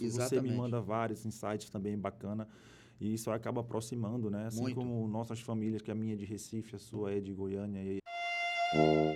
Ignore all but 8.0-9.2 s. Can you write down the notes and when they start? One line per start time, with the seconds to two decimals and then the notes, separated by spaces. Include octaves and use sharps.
8.11 F5
8.74 D#2